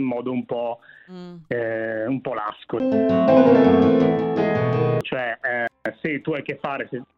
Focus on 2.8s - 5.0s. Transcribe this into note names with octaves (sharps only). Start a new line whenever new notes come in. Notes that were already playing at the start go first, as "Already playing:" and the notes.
Already playing: C4 C5
A3
F#3
E3 C4 C5
B3 B4
C#3 A#3 A#4
A3 A4
F#2
E3
E2
E2
E2 G#3 G#4
B2
D#3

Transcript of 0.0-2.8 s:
in modo un po', Mm. eh, un po' lasco.